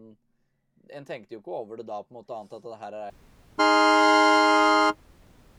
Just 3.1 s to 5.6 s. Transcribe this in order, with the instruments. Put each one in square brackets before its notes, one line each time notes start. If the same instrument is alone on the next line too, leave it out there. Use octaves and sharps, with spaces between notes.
[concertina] D#4 G#4 C6 F6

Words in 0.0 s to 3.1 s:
En tenkte jo ikke over det da, på en måte, annet at det her er